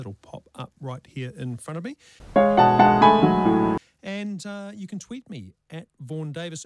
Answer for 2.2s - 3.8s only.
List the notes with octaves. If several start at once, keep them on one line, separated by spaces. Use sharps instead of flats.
G#3 C#5 F5
B2 F#5 A5
G#3 F#5 A5
A3 G#5 B5
F#3
A2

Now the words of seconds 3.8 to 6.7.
And uh, you can tweet me at Vaughan Davis.